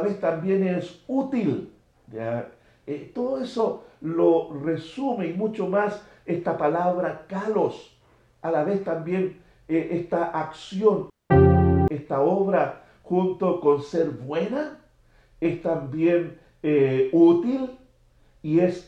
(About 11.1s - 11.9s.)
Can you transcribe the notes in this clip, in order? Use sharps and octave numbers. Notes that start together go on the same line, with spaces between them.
F2 C#3 F3 G4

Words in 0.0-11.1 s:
vez también es útil, ¿ya? Eh, todo eso lo resume y mucho más esta palabra calos. A la vez también eh, esta acción,